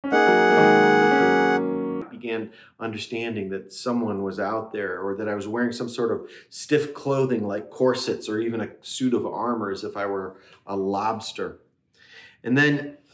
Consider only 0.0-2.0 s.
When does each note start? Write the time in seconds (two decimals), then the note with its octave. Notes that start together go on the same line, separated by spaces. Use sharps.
0.04 C#4
0.12 A#3 D#4 G#4 F#5
0.26 F#3 A#3
0.51 A#3
0.57 D#3 G#3
1.02 A#3
1.11 C#4
1.20 F#3 A#3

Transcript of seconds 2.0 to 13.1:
He began understanding that someone was out there or that i was wearing some sort of stiff clothing like corsets or even a suit of armor as if i were a lobster. And then